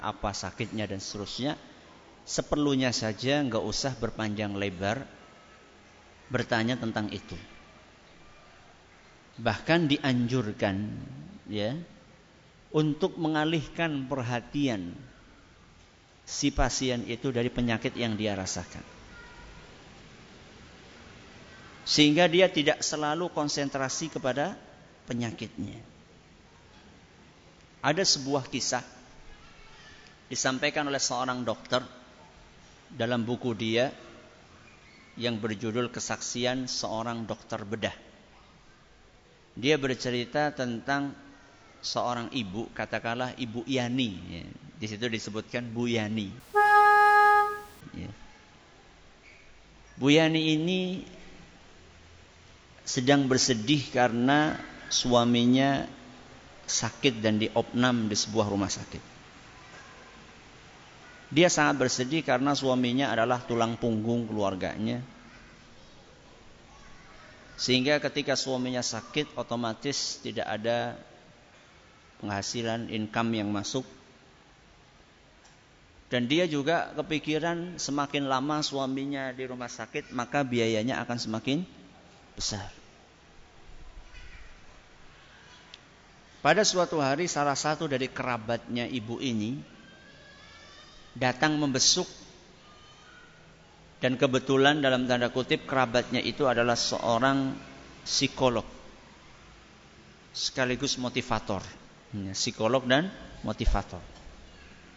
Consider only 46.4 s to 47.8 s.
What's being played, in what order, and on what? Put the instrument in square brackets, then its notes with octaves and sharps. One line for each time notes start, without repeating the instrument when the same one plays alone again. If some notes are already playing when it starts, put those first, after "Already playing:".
[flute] G#4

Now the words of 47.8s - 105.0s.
Ya. Bu Yani ini sedang bersedih karena suaminya sakit dan diopnam di sebuah rumah sakit. Dia sangat bersedih karena suaminya adalah tulang punggung keluarganya sehingga ketika suaminya sakit otomatis tidak ada penghasilan income yang masuk. Dan dia juga kepikiran semakin lama suaminya di rumah sakit maka biayanya akan semakin besar. Pada suatu hari salah satu dari kerabatnya ibu ini datang membesuk dan kebetulan dalam tanda kutip kerabatnya itu adalah seorang psikolog sekaligus motivator. Ya, psikolog dan motivator.